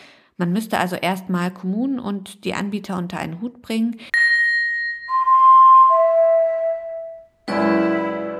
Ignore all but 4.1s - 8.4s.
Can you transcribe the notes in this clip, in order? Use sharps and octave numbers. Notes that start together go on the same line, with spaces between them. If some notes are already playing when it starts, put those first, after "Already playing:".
A#6
C6
C6
E5
C#2 F#2 E4 B4 D5 E6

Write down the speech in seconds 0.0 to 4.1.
Man müsste also erstmal Kommunen und die Anbieter unter einen Hut bringen.